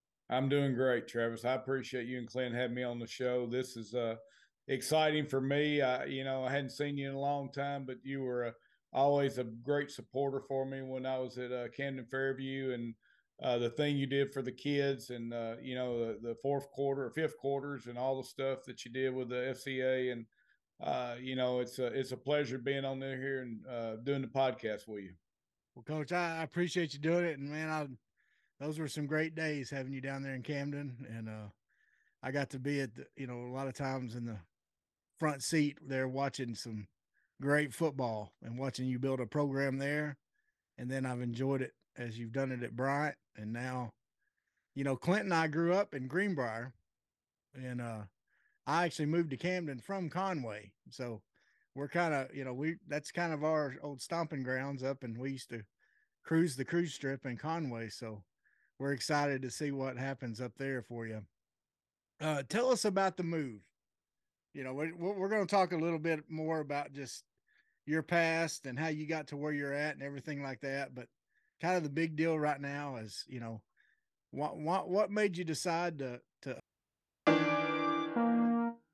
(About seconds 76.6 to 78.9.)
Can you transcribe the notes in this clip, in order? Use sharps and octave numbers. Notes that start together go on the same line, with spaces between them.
D#3 E3 D4 D6
A#3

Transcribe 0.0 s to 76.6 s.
I'm doing great, Travis. I appreciate you and Clint having me on the show. This is uh, exciting for me. I, you know, I hadn't seen you in a long time, but you were uh, always a great supporter for me when I was at uh, Camden Fairview, and uh, the thing you did for the kids, and uh, you know the, the fourth quarter, fifth quarters, and all the stuff that you did with the FCA, and uh, you know it's a it's a pleasure being on there here and uh, doing the podcast with you. Well, Coach, I appreciate you doing it, and man, I those were some great days having you down there in Camden, and uh, I got to be at the, you know a lot of times in the front seat there watching some great football and watching you build a program there, and then I've enjoyed it as you've done it at Bryant, and now, you know, Clint and I grew up in Greenbrier, and uh, I actually moved to Camden from Conway, so we're kind of you know we that's kind of our old stomping grounds up, and we used to cruise the cruise strip in Conway, so we're excited to see what happens up there for you. Uh, tell us about the move. You know, we're, we're going to talk a little bit more about just your past and how you got to where you're at and everything like that. But kind of the big deal right now is, you know, what what what made you decide to to